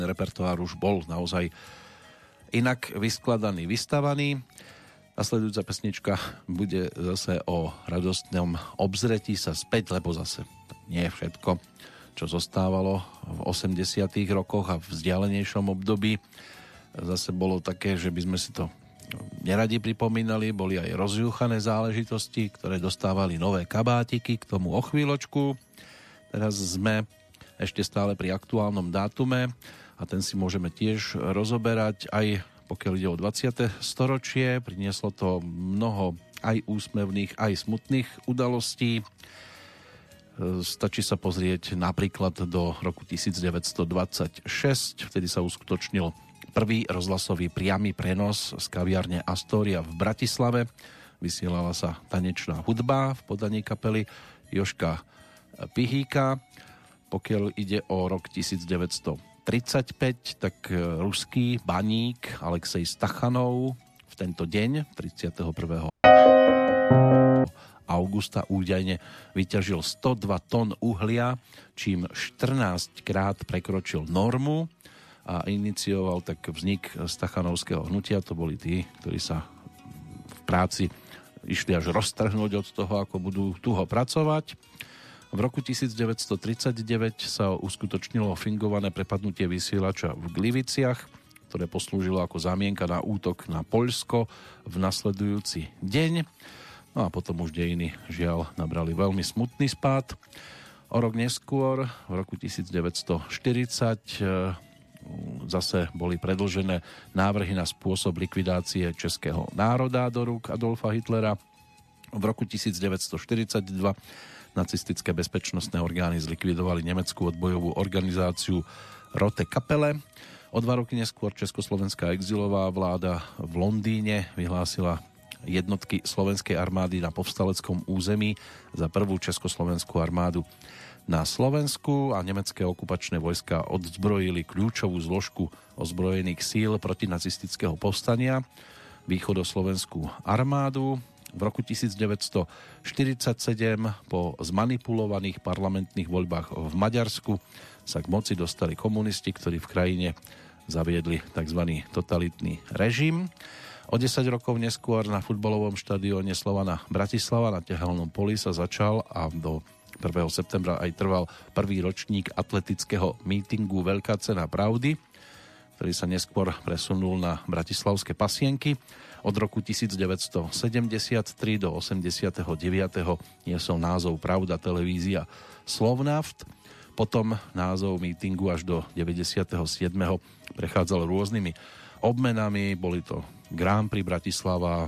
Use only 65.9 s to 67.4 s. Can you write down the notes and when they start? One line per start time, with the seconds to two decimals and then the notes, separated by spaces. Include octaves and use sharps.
66.04 C4 D#5 F#5
66.26 C4
66.48 C4
66.68 C4
66.90 C3
67.11 C4